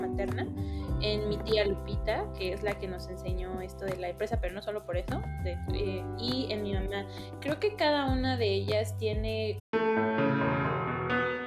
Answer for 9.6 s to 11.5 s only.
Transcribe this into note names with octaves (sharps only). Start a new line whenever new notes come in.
A3
A2
C#3
E1
E1
B2
B3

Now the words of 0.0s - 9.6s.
materna, en mi tía Lupita, que es la que nos enseñó esto de la empresa, pero no solo por eso, eh, y en mi mamá. Creo que cada una de ellas tiene